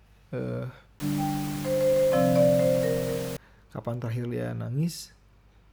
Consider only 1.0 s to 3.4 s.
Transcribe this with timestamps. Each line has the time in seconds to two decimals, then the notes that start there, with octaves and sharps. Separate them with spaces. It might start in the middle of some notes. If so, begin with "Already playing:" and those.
Already playing: D3 G3 D4
1.18 G5
1.65 C5
1.81 C5
1.96 C5
2.12 C3 F3 C4 D5
2.36 D5
2.60 C5
2.83 A#4
3.07 A#4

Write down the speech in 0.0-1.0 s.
uh,